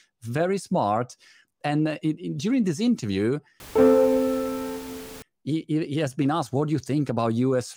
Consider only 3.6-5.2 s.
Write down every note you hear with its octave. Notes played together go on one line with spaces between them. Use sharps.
C4 A4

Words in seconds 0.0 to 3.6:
very smart. And uh, during this interview,